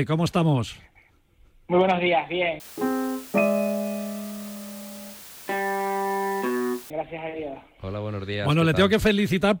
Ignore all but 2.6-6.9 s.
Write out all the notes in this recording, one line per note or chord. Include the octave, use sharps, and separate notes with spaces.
C4 G#4
G#3 D5 E5 D#7
G3
B2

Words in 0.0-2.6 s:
¿cómo estamos? Muy buenos días, bien,